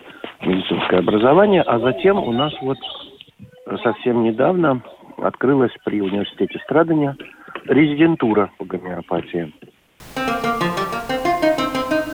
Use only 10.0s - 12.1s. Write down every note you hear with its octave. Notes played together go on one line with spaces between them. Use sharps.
C4
A#3
A#3
F3
G3
A#3
C4
F4
D#4
C4
C4
D#4